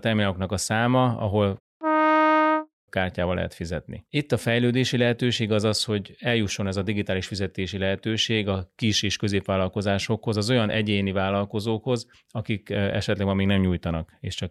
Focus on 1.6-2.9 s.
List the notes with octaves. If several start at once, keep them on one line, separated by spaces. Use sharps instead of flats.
D#4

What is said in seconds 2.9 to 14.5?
kártyával lehet fizetni. Itt a fejlődési lehetőség az az, hogy eljusson ez a digitális fizetési lehetőség a kis és középvállalkozásokhoz, az olyan egyéni vállalkozókhoz, akik esetleg ma még nem nyújtanak, és csak